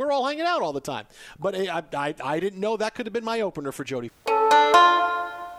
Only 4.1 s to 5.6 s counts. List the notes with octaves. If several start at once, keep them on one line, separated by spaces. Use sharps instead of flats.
C#4 A4
D4
F4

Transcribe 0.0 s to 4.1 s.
we're all hanging out all the time. But eh, I, I, I didn't know that could have been my opener for Jodie